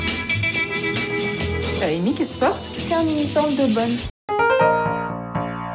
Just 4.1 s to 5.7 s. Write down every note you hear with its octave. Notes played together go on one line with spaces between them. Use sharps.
G#4
A#4
C5
A#1 A#4 D#5
A#1
A#1
A#1